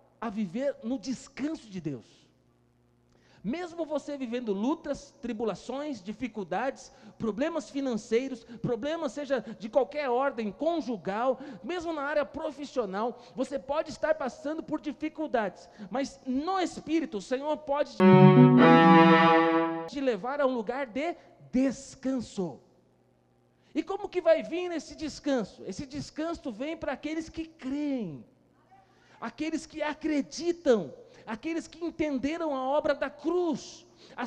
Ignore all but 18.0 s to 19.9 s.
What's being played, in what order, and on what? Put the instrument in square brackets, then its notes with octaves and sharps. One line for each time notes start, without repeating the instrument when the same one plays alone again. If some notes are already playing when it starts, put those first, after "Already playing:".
Already playing: [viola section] F#3 [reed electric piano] G3
[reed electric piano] D3
B3
[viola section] E3 [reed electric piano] C#4
[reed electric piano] F#3